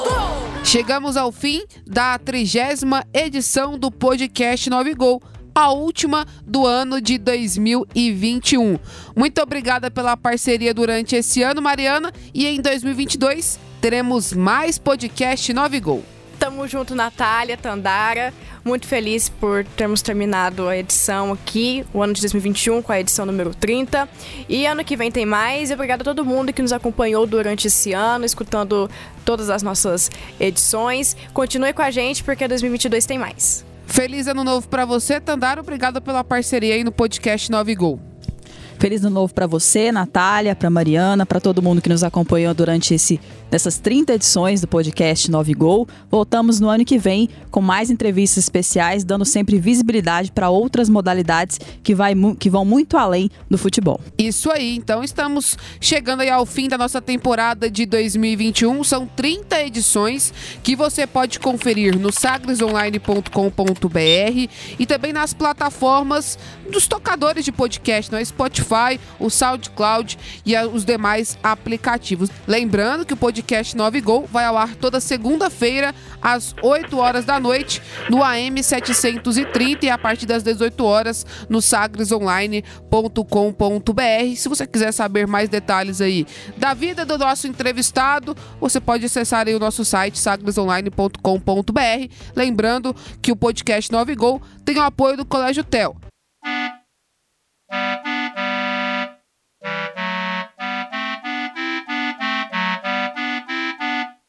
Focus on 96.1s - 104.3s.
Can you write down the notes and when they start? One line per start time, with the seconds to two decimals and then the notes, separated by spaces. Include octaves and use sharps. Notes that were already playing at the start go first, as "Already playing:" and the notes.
96.44 B3 D4
97.71 G3 B3
98.04 B3 D4
98.35 G3 B3
99.63 E3 G3
99.95 F#3 A3
100.59 G3 B3
100.91 A3 C4
101.23 B3 D4
101.55 C4 E4
101.87 B3 D4
102.19 A3 C4
102.51 F#3 A3
102.83 G3 B3
103.15 B3 D4
103.47 C4 E4
103.79 B3 D4